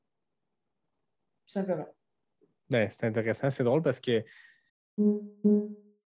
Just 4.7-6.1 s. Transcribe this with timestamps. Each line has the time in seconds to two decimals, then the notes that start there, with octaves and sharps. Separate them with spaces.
4.99 G#3
5.45 G#3